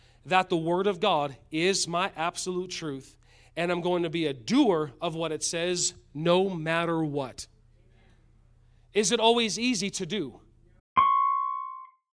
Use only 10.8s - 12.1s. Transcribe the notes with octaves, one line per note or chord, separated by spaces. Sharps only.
C6 C#6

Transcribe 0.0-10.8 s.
that the word of God is my absolute truth and I'm going to be a doer of what it says no matter what. Is it always easy to do?